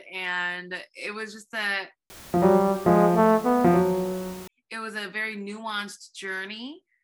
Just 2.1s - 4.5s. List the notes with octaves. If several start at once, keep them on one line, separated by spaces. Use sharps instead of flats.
F3
F#3 G3
F3 G#3
A3
B3
F3
F#3